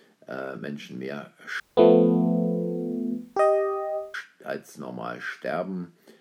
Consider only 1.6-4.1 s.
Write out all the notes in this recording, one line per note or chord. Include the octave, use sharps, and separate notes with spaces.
F3 A3 B3
G4 D#5